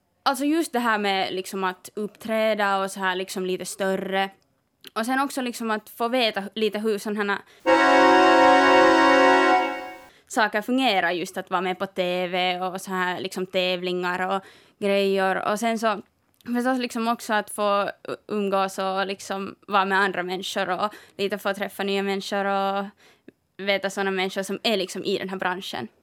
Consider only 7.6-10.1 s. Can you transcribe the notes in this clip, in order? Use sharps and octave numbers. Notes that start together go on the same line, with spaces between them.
C#4 E4 F#4 C5 F#5 A#5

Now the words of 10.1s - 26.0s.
saker fungerar, just att vara med på TV och så här liksom tävlingar och grejer. Och sen så förstås liksom också att få umgås och liksom vara med andra människor och lite få träffa nya människor och veta sådana människor som är liksom i den här branschen.